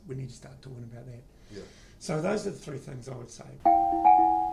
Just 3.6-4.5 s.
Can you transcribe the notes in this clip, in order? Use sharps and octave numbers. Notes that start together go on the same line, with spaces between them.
E4 F5 G5
E4
F#5 G#5
E4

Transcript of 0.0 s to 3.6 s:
We need to start talking about that. Yeah. So those are the three things I would say.